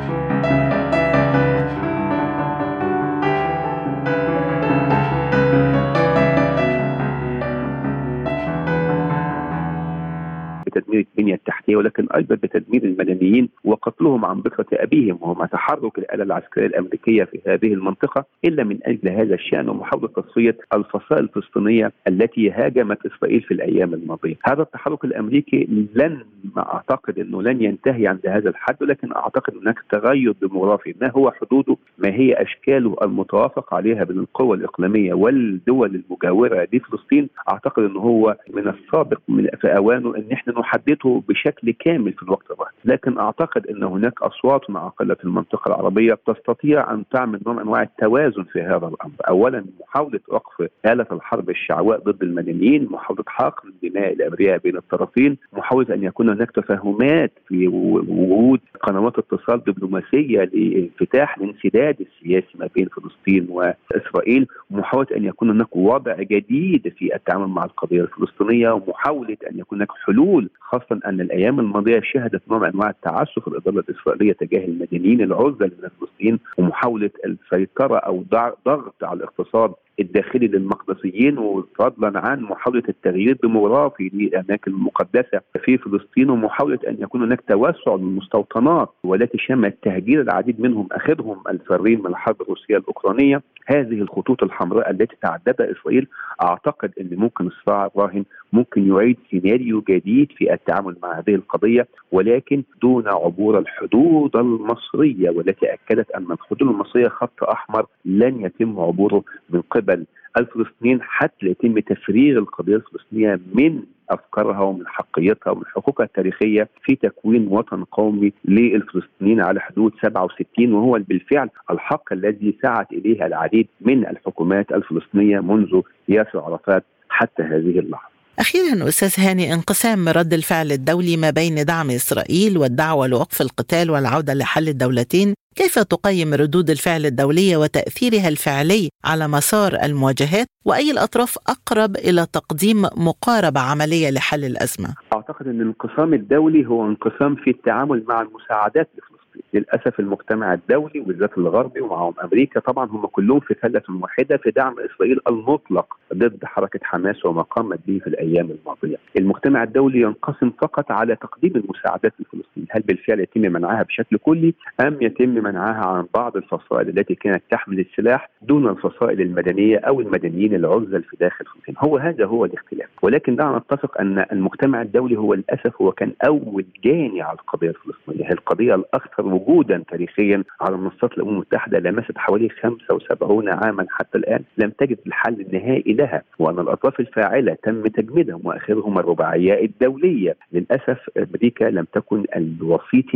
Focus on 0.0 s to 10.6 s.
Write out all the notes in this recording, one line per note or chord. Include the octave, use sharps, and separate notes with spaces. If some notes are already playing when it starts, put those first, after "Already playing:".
Already playing: C#2
E3
C#2
E5
C#3
C#2 D5
E3 E5
C#2 D5
C#3 B4
D3
G2
E4
G2
D4
D3
D3 D4
G2 D4
G2 F#4
D3
D2 G4
E3
D2 A4
C#3
D2 B4
E3
C#4
D2
A4
C#3
C#2 A4
E3
C#2 B4
C#3
C#2 C#5
E3 D5
C#2 E5
C#3 D5
B2 E5
C#2
C#2
B2
B2 D5
C#2
C#2
B2
D3 E5
E2
E2 B4
D3
D3
E2
E2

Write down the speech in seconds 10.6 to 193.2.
بتدمير البنية التحتية ولكن أيضا بتدمير المدنيين وقتلهم عن بكرة أبيهم وهو تحرك الآلة العسكرية الأمريكية في هذه المنطقة إلا من أجل هذا الشأن ومحاولة تصفية الفصائل الفلسطينية التي هاجمت إسرائيل في الأيام الماضية. هذا التحرك الأمريكي لن أعتقد إنه لن ينتهي عند هذا الحد ولكن أعتقد هناك تغير ديموغرافي. ما هو حدوده؟ ما هي أشكاله المتوافق عليها بين القوى الإقليمية والدول المجاورة لفلسطين أعتقد انه هو من السابق من في أوانه إن إحنا نحدده بشكل كامل في الوقت الراهن لكن أعتقد إن هناك أصوات معقله في المنطقة العربية تستطيع أن تعمل نوع من أنواع التوازن في هذا الأمر. اولا محاولة وقف آلة الحرب الشعواء ضد المدنيين محاولة حقن الدماء الابرياء بين الطرفين محاولة أن يكون هناك تفاهمات في وجود قنوات اتصال دبلوماسية لانفتاح الانسداد السياسي ما بين فلسطين وإسرائيل ومحاوله أن يكون هناك وضع جديد في التعامل مع القضية الفلسطينية ومحاولة أن يكون هناك حلول خاصة أن الأيام الماضية شهدت نوع من انواع التعسف الإدارة الإسرائيلية تجاه المدنيين العزل من فلسطين ومحاولة السيطرة أو ضغط على الاقتصاد الداخلي للمقدسيين وفضلا عن محاولة التغيير الديموغرافي للأماكن المقدسة في فلسطين ومحاولة أن يكون هناك توسع للمستوطنات والتي شملت تهجير العديد منهم أخذهم الفارين من الحرب الروسية الأوكرانية. هذه الخطوط الحمراء التي تعددها إسرائيل أعتقد أن ممكن الصراع الراهن ممكن يعيد سيناريو جديد في التعامل مع هذه القضية ولكن دون عبور الحدود المصرية والتي أكدت أن الحدود المصرية خط أحمر لن يتم عبوره من قبل. الفلسطينيين حتى يتم تفريغ القضية الفلسطينية من أفكارها ومن حقيتها ومن حقوقها التاريخية في تكوين وطن قومي للفلسطينيين على حدود 67 وهو بالفعل الحق الذي سعت إليه العديد من الحكومات الفلسطينية منذ ياسر عرفات حتى هذه اللحظة. أخيرا أستاذ هاني انقسام رد الفعل الدولي ما بين دعم إسرائيل والدعوة لوقف القتال والعودة لحل الدولتين كيف تقيم ردود الفعل الدولية وتأثيرها الفعلي على مسار المواجهات وأي الأطراف أقرب إلى تقديم مقاربة عملية لحل الأزمة؟ أعتقد أن الانقسام الدولي هو انقسام في التعامل مع المساعدات لفلسطين للأسف المجتمع الدولي وبالذات الغربي ومعهم أمريكا طبعا هم كلهم في فله واحدة في دعم إسرائيل المطلق ضد حركة حماس وما قامت به في الأيام الماضية. المجتمع الدولي ينقسم فقط على تقديم المساعدات لفلسطين، هل بالفعل يتم منعها بشكل كلي أم يتم منعها عن بعض الفصائل التي كانت تحمل السلاح دون الفصائل المدنية أو المدنيين العزل في داخل فلسطين، هو هذا هو الاختلاف، ولكن دعنا نتفق أن المجتمع الدولي هو للأسف هو كان أول جاني على القضية الفلسطينية، هي القضية الأكثر وجودا تاريخيا على منصات الأمم المتحدة لمست حوالي 75 عاما حتى الآن لم تجد الحل النهائي لها وأن الأطراف الفاعلة تم تجميدهم واخرهم الرباعية الدولية. للأسف أمريكا لم تكن الوسيط